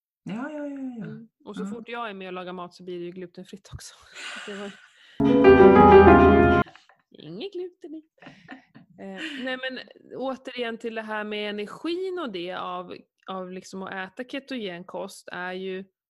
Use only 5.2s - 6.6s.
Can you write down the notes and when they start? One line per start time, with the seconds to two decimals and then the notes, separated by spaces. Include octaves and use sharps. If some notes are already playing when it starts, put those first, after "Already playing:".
Already playing: C#3 A3
5.29 B3
5.44 F2 G4
5.60 G3
5.75 E2 G#4
5.91 G#3 G4
6.07 C#3 F4
6.23 G#3
6.39 C3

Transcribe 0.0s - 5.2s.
Ja, ja, ja. ja. Mm. Och så Mm. fort jag är med och lagar mat så blir det ju glutenfritt också. Det var